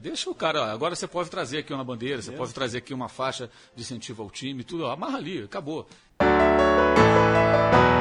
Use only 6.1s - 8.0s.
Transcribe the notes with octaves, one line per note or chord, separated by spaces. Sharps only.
D2 D3 F#3 D5
E5
C#5
B4
A1 A2 E3 A4
B4
E5
D5
E2 B2 F#3 B4